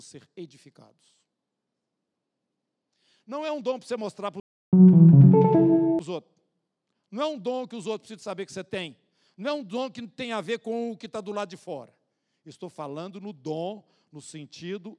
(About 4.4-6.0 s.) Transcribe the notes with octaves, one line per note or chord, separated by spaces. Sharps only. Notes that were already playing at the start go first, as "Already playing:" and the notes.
F#3
E3
C#3
F#3
A4
A4
E4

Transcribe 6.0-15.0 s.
os outros. Não é um dom que os outros precisam saber que você tem. Não é um dom que tem a ver com o que está do lado de fora. Estou falando no dom, no sentido